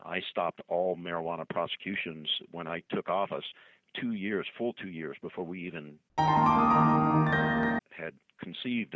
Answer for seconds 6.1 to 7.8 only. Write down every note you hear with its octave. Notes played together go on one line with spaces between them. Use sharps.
D#3 G5 A#5
A5 C6
A#3
D6
A#3 D#6
D#3 A#5 D6
D#3
D#3
A6
A#3 G6 A#6
A#3
A#6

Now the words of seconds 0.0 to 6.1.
I stopped all marijuana prosecutions when I took office two years, full two years, before we even